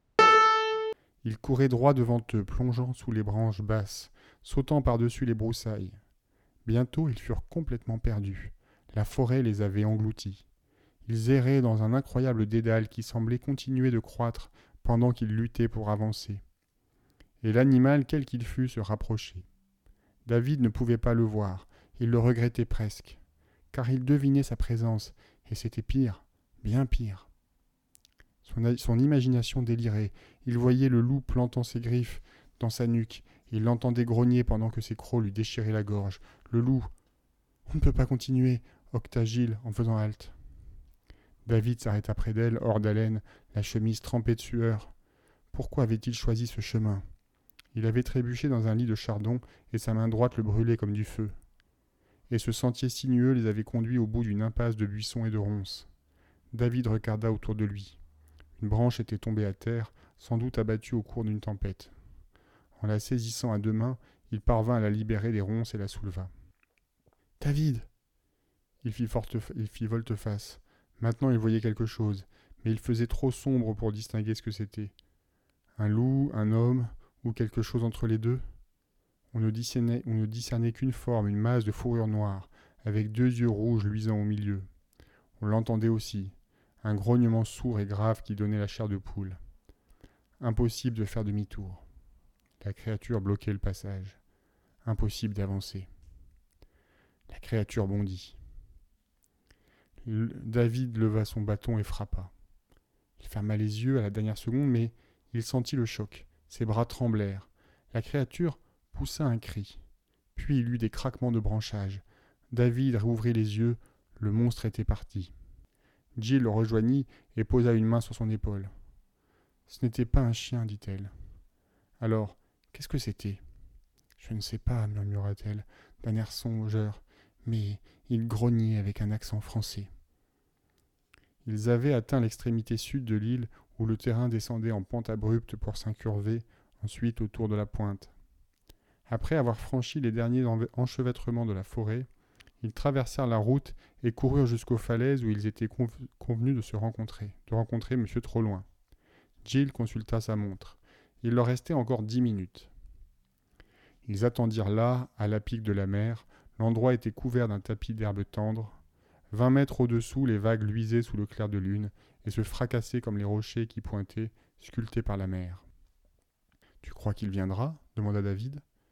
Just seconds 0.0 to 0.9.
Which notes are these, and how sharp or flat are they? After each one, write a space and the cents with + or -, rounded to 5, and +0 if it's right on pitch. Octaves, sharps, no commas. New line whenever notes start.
A4 -5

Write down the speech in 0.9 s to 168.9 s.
Ils couraient droit devant eux, plongeant sous les branches basses, sautant par-dessus les broussailles. Bientôt ils furent complètement perdus. La forêt les avait engloutis. Ils erraient dans un incroyable dédale qui semblait continuer de croître pendant qu'ils luttaient pour avancer. Et l'animal, quel qu'il fût, se rapprochait. David ne pouvait pas le voir, il le regrettait presque, car il devinait sa présence, et c'était pire, bien pire. Son, imagination délirait, il voyait le loup plantant ses griffes dans sa nuque, il l'entendait grogner pendant que ses crocs lui déchiraient la gorge. Le loup. On ne peut pas continuer, octa Gilles en faisant halte. David s'arrêta près d'elle, hors d'haleine, la chemise trempée de sueur. Pourquoi avait-il choisi ce chemin? Il avait trébuché dans un lit de chardon, et sa main droite le brûlait comme du feu. Et ce sentier sinueux les avait conduits au bout d'une impasse de buissons et de ronces. David regarda autour de lui. Une branche était tombée à terre, sans doute abattue au cours d'une tempête. En la saisissant à deux mains, il parvint à la libérer des ronces et la souleva. David il fit, volte-face. Maintenant il voyait quelque chose, mais il faisait trop sombre pour distinguer ce que c'était. Un loup, un homme, ou quelque chose entre les deux? On ne discernait qu'une forme, une masse de fourrure noire, avec deux yeux rouges luisant au milieu. On l'entendait aussi, un grognement sourd et grave qui donnait la chair de poule. Impossible de faire demi-tour. La créature bloquait le passage. Impossible d'avancer. La créature bondit. David leva son bâton et frappa. Il ferma les yeux à la dernière seconde, mais il sentit le choc. Ses bras tremblèrent. La créature poussa un cri. Puis il eut des craquements de branchages. David rouvrit les yeux. Le monstre était parti. Jill le rejoignit et posa une main sur son épaule. Ce n'était pas un chien, dit-elle. Alors, qu'est-ce que c'était? Je ne sais pas, murmura-t-elle, d'un air songeur, mais il grognait avec un accent français. Ils avaient atteint l'extrémité sud de l'île où le terrain descendait en pente abrupte pour s'incurver ensuite autour de la pointe. Après avoir franchi les derniers enchevêtrements de la forêt, ils traversèrent la route et coururent jusqu'aux falaises où ils étaient convenus de se rencontrer, de rencontrer M. Troloin. Jill consulta sa montre. Il leur restait encore dix minutes. Ils attendirent là, à la pique de la mer. L'endroit était couvert d'un tapis d'herbes tendres. Vingt mètres au-dessous, les vagues luisaient sous le clair de lune et se fracassaient comme les rochers qui pointaient, sculptés par la mer. Tu crois qu'il viendra? demanda David.